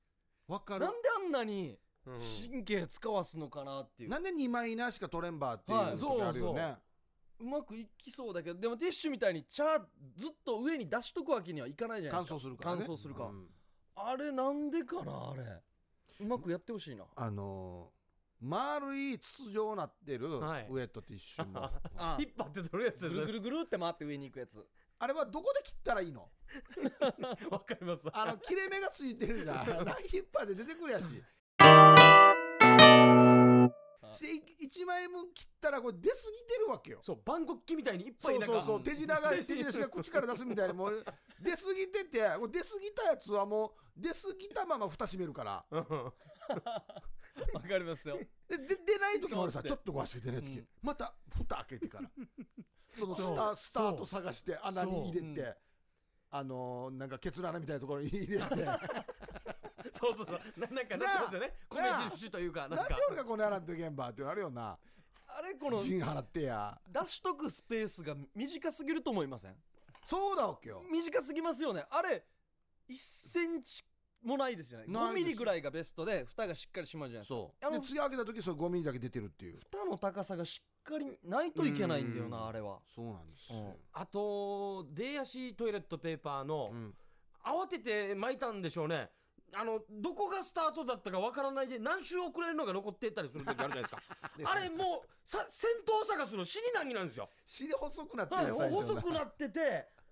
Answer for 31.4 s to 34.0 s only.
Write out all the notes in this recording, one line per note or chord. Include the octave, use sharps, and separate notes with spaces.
D#3 E4 G4 D5
B4 E5
B2 A4
D5 D#5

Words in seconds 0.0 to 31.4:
わかる。なんであんなにうん。神経使わすのかなっていう、なんで2枚なしか取れんばっていうはい。時あるよね、うまくいきそうだけどでもティッシュみたいに茶ずっと上に出しとくわけにはいかないじゃない乾ですか。燥するからね。乾燥するから、うん。あれなんでかなあれ。うまくやってほしいな。あのー丸い筒状になってるウはい。ェットティッシュも、あ引っ張って取るやつぐるぐるぐるって回って上に行くやつあれはどこで切ったらいいの？わかります。あの切れ目がついてるじゃん。ナイフパーで出てくるやし。